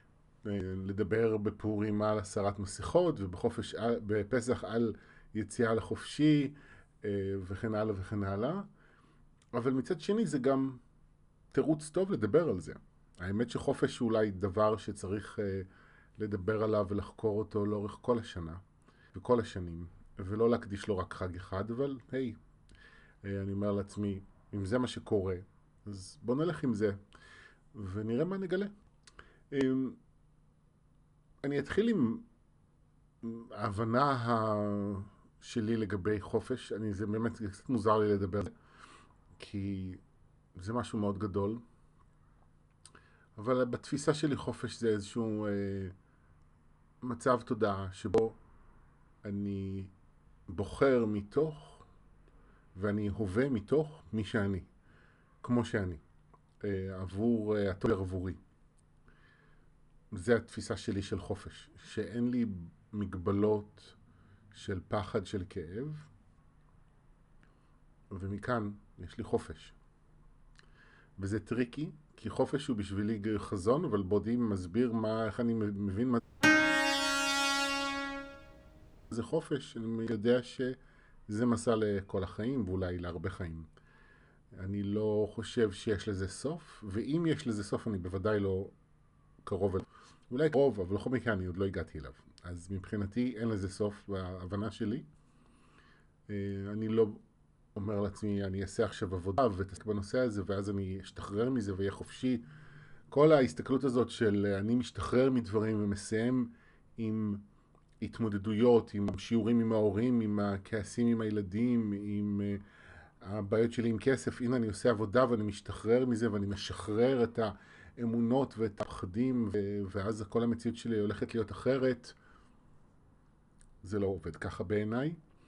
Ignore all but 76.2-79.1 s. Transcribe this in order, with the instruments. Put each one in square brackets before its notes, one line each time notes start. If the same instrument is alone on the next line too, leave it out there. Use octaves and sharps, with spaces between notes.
[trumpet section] C#4 [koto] D#4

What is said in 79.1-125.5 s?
זה חופש, אני יודע שזה מסע לכל החיים, ואולי להרבה חיים. אני לא חושב שיש לזה סוף, ואם יש לזה סוף אני בוודאי לא קרוב אליו. אולי קרוב, אבל בכל מקרה אני עוד לא הגעתי אליו. אז מבחינתי אין לזה סוף בהבנה שלי. אה, אני לא אומר לעצמי, אני אעשה עכשיו עבודה ותעסק בנושא הזה, ואז אני אשתחרר מזה ואהיה חופשי. כל ההסתכלות הזאת של אני משתחרר מדברים ומסיים עם התמודדויות, עם שיעורים עם ההורים, עם הכעסים עם הילדים, עם uh, הבעיות שלי עם כסף, הנה אני עושה עבודה ואני משתחרר מזה ואני משחרר את האמונות ואת הפחדים, ואז כל המציאות שלי הולכת להיות אחרת. זה לא עובד ככה בעיניי.